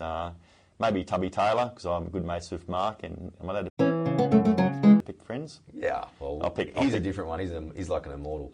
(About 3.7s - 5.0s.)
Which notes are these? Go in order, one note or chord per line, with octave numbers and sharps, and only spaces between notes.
E3 C#4
C#3
B3
F#2 A3
A3
C#3 F#3
E3 G#3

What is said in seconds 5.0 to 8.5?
pick friends? Yeah, well, I'll pick- he's I'll a pick- different one. He's, a, he's like an immortal.